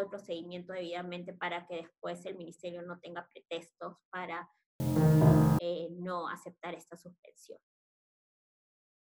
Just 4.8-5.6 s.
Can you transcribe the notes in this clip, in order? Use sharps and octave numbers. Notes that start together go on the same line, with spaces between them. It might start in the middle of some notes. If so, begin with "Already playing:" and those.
Already playing: F1
D#3
F1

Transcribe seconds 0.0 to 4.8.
el procedimiento debidamente para que después el ministerio no tenga pretextos para